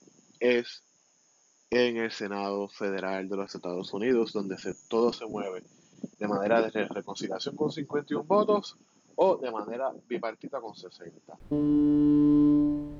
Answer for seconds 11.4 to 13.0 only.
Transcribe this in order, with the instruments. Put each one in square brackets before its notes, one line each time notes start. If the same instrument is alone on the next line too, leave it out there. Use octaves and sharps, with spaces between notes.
[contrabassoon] D3